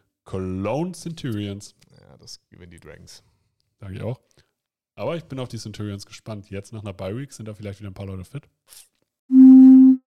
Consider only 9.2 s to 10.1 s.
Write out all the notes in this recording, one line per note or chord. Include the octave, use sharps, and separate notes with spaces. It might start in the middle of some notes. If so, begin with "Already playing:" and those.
C4